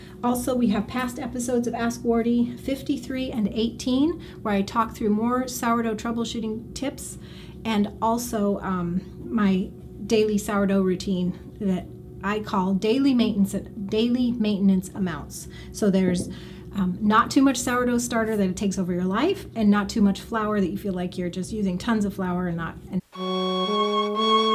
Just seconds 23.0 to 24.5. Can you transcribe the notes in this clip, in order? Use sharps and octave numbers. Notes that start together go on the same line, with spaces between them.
F#3 C#6
G#3
A3 C#6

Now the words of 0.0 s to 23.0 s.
Also, we have past episodes of Ask Wardee 53 and 18, where I talk through more sourdough troubleshooting tips and also um, my daily sourdough routine that I call daily maintenance daily maintenance amounts. So there's um, not too much sourdough starter that it takes over your life, and not too much flour that you feel like you're just using tons of flour and not and